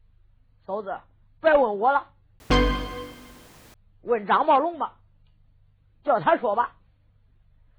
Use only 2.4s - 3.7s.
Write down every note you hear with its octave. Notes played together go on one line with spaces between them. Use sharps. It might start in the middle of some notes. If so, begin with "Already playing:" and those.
G1 B3 C6 G6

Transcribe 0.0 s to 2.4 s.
嫂子，别问我了，